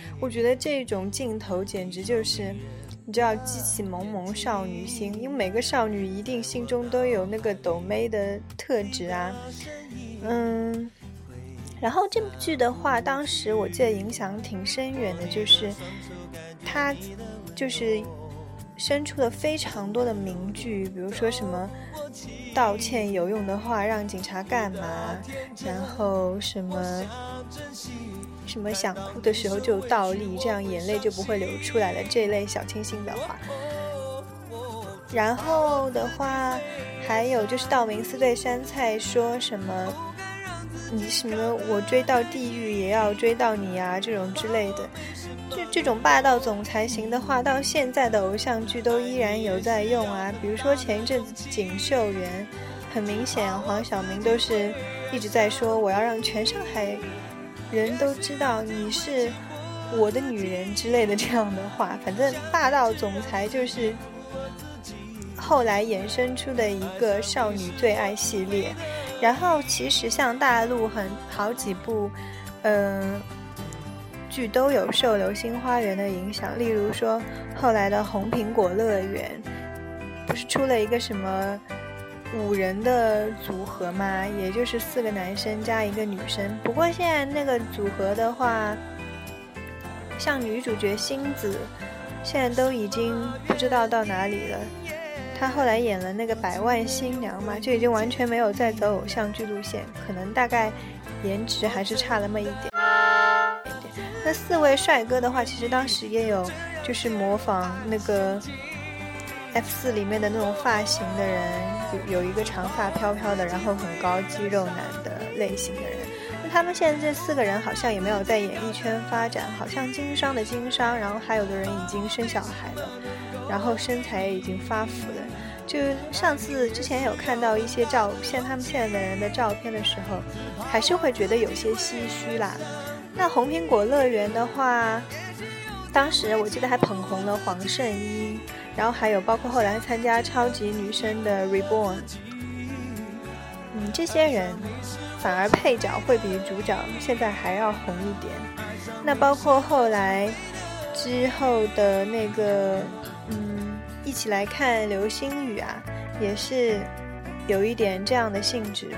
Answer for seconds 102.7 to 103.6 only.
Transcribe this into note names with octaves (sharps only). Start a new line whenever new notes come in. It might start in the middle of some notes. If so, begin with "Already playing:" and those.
G#3 A4 F5